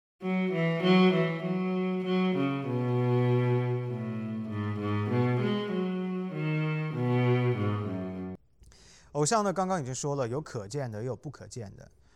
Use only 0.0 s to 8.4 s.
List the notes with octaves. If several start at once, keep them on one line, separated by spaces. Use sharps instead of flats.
F#3
E3
F#3
E3
F#3
F#3
C#3
B2
A2
G#2
G#2
B2
G#3
F#3
D#3
B2
G#2
F#2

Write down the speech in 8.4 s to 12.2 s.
偶像呢，刚刚已经说了，有可见的，也有不可见的。